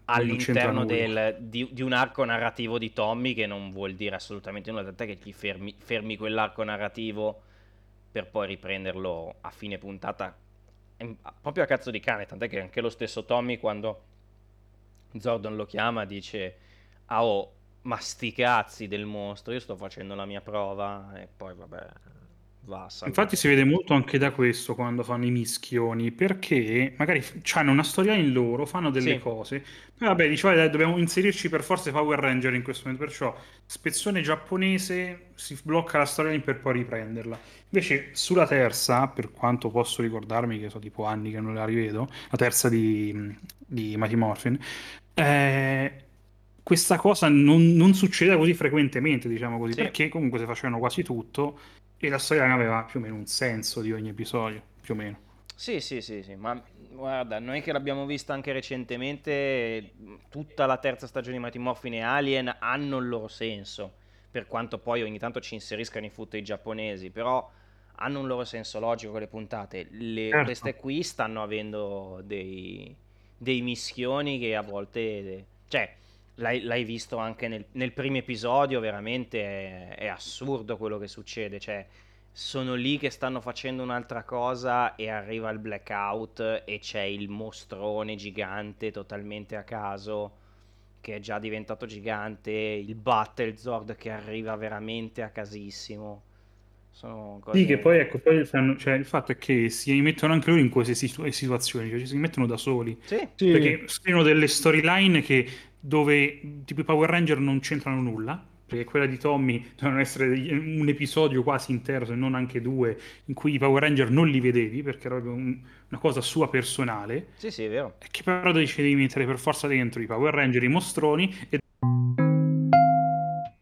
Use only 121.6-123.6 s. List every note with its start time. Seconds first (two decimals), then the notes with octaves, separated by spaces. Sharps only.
121.83 B2
122.18 D#3 C4
122.73 F5